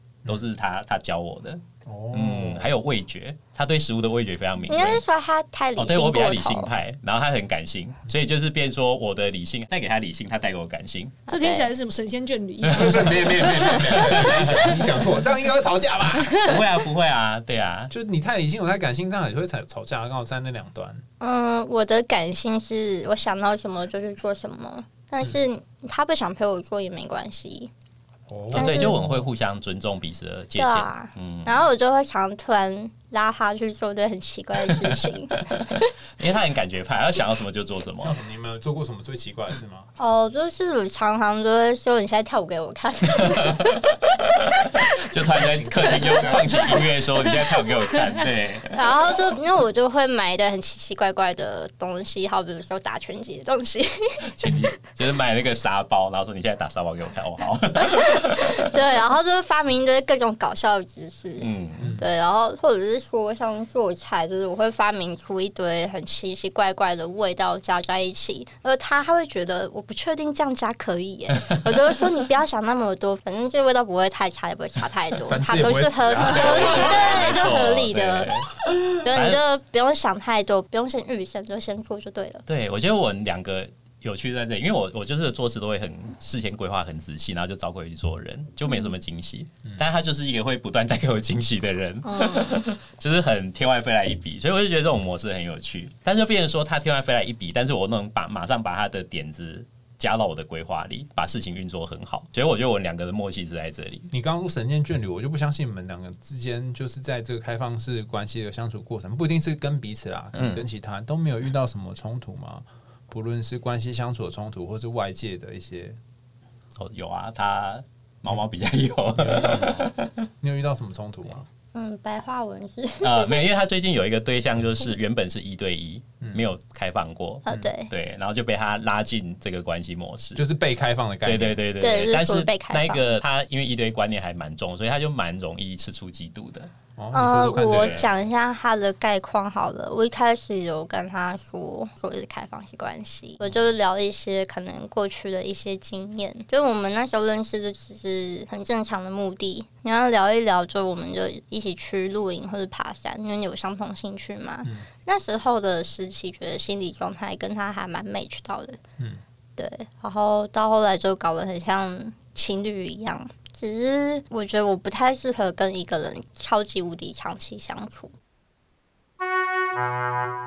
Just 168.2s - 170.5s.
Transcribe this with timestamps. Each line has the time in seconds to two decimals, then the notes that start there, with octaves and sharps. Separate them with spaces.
169.20 F#4
169.75 B2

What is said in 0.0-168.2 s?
都是他他教我的。嗯，还有味觉，他对食物的味觉非常敏感。应该是说他太理性，对我比较理性派，然后他很感性，所以就是变说我的理性带给他理性，他带给我感性。这听起来是什么神仙眷侣？没有没有没有没有，你想错，这样应该会吵架吧？不会啊不会啊，对啊，就你太理性，我太感性，这样也会吵吵架，刚好在那两端。嗯，我的感性是我想到什么就去做什么，但是他不想陪我做也没关系。对，就我们会互相尊重彼此的界限。嗯，然后我就会常突然。拉他去做对很奇怪的事情，因为他很感觉派，他想要什么就做什么。你们有做过什么最奇怪的事吗？哦，就是常常都会说你现在跳舞给我看，就突然在客厅就放起音乐说你现在跳舞给我看，对。然后就因为我就会买的很奇奇怪怪的东西，好比如说打拳击的东西，拳击就是买那个沙包，然后说你现在打沙包给我看，哦好。对，然后就是发明一堆各种搞笑的姿势，嗯，对，然后或者是。说像做菜，就是我会发明出一堆很奇奇怪怪的味道加在一起，而他他会觉得我不确定这样加可以耶，我就会说你不要想那么多，反正这味道不会太差，也不会差太多， 它都是合合理， 对，就合理的，所以你就不用想太多，不用先预设，就先做就对了。对，我觉得我们两个。有趣在这里，因为我我就是做事都会很事先规划很仔细，然后就找过去做人，就没什么惊喜。但他就是一个会不断带给我惊喜的人，就是很天外飞来一笔，所以我就觉得这种模式很有趣。但是变成说他天外飞来一笔，但是我能把马上把他的点子加到我的规划里，把事情运作很好。所以我觉得我们两个的默契是在这里。你刚刚说神仙眷侣，我就不相信你们两个之间就是在这个开放式关系的相处过程，不一定是跟彼此啦，可能跟其他都没有遇到什么冲突吗？不论是关系相处的冲突，或是外界的一些，哦，有啊，他毛毛比较有，你有遇到什么冲突吗？嗯，白话文是。啊，没有，因为他最近有一个对象，就是原本是一对一，没有开放过，啊，对。对，然后就被他拉进这个关系模式，就是被开放的概念，对对对对，但是那个他因为一堆观念还蛮重，所以他就蛮容易吃出嫉妒的。呃，我讲一下他的概况好了。我一开始有跟他说，所谓的开放式关系，我就是聊一些可能过去的一些经验。就我们那时候认识的，其实很正常的目的，你要聊一聊，就我们就一起去露营或者爬山，因为有相同兴趣嘛。那时候的时期，觉得心理状态跟他还蛮 match 到的。嗯，对。然后到后来就搞得很像情侣一样。只是我觉得我不太适合跟一个人超级无敌长期相处。